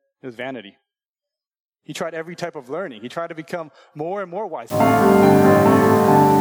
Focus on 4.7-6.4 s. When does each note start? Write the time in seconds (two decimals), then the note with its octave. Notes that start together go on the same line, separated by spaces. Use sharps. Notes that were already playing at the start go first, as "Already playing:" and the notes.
Already playing: A1 D3
4.80 A3 F5
5.01 G2
5.23 D3 G5
5.44 A1
5.65 A3
5.88 G2
6.08 D3 A5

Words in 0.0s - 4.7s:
it was vanity. He tried every type of learning. He tried to become more and more wise.